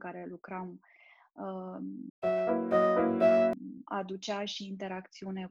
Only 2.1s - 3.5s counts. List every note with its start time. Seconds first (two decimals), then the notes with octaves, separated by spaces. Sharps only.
2.23 F#3 E5
2.47 A#3 E4 B4
2.72 F#3 D#5
2.96 A#3 E4 B4
3.21 F#3 E5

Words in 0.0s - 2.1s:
care lucram uh,